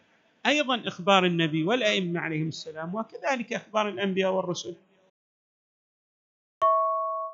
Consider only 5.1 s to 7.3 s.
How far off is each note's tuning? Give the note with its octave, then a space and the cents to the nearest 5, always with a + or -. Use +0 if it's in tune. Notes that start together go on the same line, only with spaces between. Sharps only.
E5 -25 C#6 +0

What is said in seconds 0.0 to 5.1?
أيضا إخبار النبي والأئمة عليهم السلام وكذلك إخبار الأنبياء والرسل